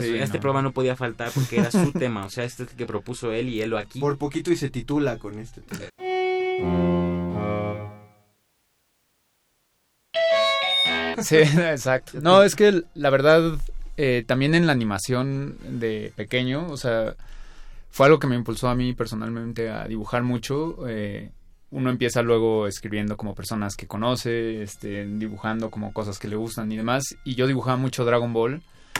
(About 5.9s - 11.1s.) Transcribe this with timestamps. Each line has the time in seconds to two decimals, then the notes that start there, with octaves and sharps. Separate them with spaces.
6.01 F#4
6.61 F2
7.31 G#2
10.16 E5
10.32 C#5
10.63 F#5
10.85 E2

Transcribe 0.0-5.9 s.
Sí, este no. programa no podía faltar porque era su tema. O sea, este es el que propuso él y él lo aquí. por poquito y se titula con este tema.